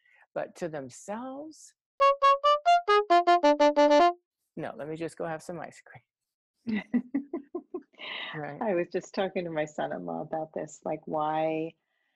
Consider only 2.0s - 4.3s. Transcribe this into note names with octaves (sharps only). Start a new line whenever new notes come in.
C#5
C#5
D5
F5
G#4
F4
F4
D4
D4
D4
D4
F4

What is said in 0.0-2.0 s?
but to themselves